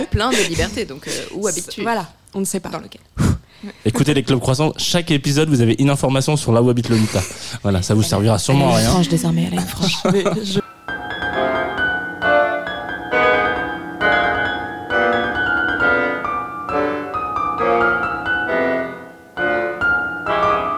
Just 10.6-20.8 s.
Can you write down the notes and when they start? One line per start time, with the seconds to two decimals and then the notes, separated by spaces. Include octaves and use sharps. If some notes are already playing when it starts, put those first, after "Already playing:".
Already playing: E6
10.88 G6
11.10 G#6
11.22 G6
11.33 D2 C3 F3 G#6
11.55 G6
11.78 F#6
12.22 F3 A3 D4 F#6
12.67 G#6
12.89 G6
13.11 G#2 D#3 G#3 B3 F#6
13.23 G#6
13.34 G6
13.45 G6
13.56 G6
14.01 F#2 D3 F3 G#3 F#6
14.12 G#6
14.23 G6
14.35 F#6
14.45 G#6
14.90 A#2 G3 B3 F#6
15.01 G6
15.13 G#6
15.24 G6
15.35 F#6
15.46 F6
15.57 F#6
15.68 G6
15.80 F2 D3 F3 G#3 B3 F6
16.24 D6
16.69 G2 D3 F#3 E6
17.14 D#6
17.36 D6
17.58 A#2 F3 A#3 C#4 D#6
17.81 F6
18.03 E6
18.26 F#6
18.48 F2 C3 E3 G#3 B3
19.37 D2 D3 F3 F#6
19.81 F6
20.26 F3 G#3 C#4 E4 G4 E6
20.43 D6
20.49 D#6